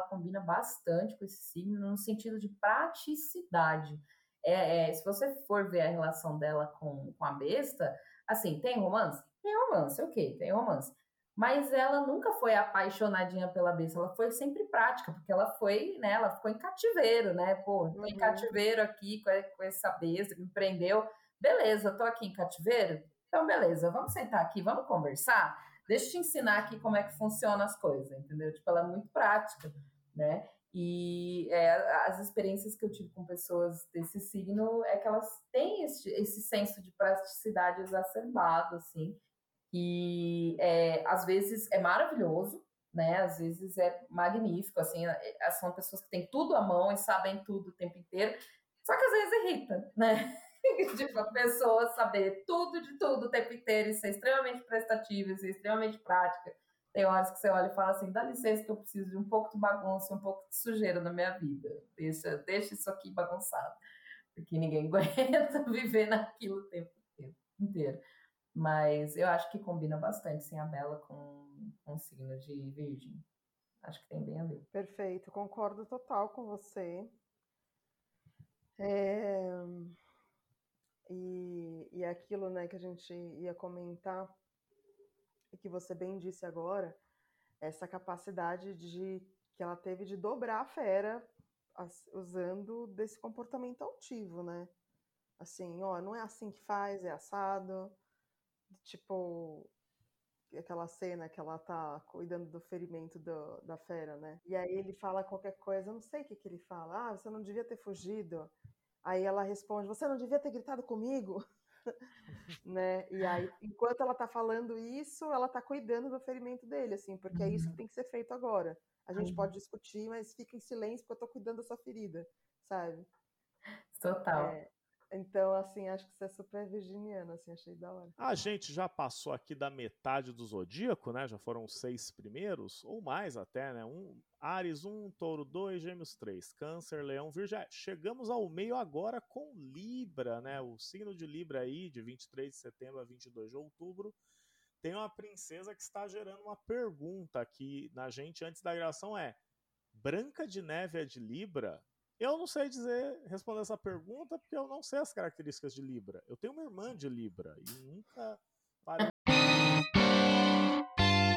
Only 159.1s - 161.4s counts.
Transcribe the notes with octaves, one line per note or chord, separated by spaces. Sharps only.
D#3 C4 D4 D#5 D#6 B6
G3 A#3 D4 C5 C#5 F#5 B5
G2 F4 A5